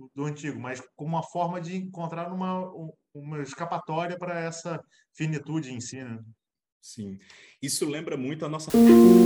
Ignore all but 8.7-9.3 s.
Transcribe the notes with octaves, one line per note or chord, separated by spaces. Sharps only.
A#3
F4
F#3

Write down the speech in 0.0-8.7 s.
do antigo, mas como uma forma de encontrar uma, uma escapatória para essa finitude em si. Né? Sim, isso lembra muito a nossa